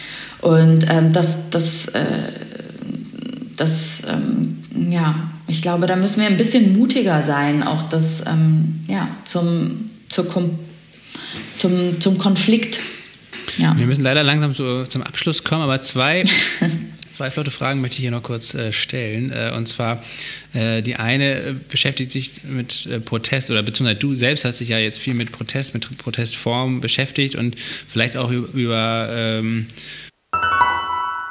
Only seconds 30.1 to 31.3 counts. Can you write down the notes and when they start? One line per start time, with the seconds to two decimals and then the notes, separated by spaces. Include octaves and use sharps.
30.33 E6
30.43 F#6
30.52 C#6
30.61 B5